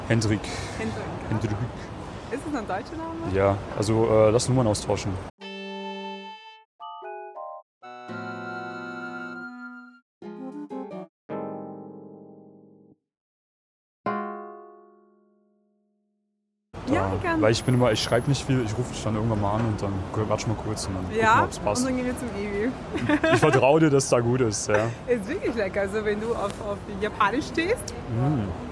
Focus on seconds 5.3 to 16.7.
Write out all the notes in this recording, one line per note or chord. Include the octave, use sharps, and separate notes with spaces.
G3 A4 A5
F5 A5 D6 D#6 F#7
F#4 G#4 E5 G#5 F#6 D#7
D5 D#5 F5 G5 A#5 C6
B2 F#5 E6
A2 F3 B3 F#4 F6
F3 G#3 F4
C4
D4
G3 A3 C4 G#4
E3 F#3 D#4 D5
A2 D#3 G3 G#3 C4 A4
G#3 F4 F#4 G5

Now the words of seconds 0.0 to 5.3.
Hendrik. Hendrik. Hendrik. Ist es ein deutscher Name? Ja, also äh, lass Nummern austauschen.